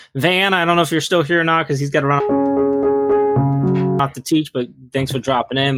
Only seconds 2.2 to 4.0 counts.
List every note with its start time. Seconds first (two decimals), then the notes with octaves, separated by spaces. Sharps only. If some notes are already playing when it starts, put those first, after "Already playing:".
Already playing: G#4
2.29 C#4
2.56 G#4
2.83 G#4
3.09 G#4
3.36 C#3
3.63 F#3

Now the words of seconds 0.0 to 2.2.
Van, I don't know if you're still here or not because he's got to run